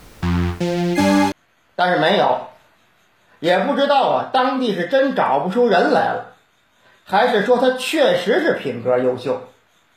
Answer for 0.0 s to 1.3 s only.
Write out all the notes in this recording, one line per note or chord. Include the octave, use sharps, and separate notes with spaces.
F2
F3
G2 D4 G#5 C7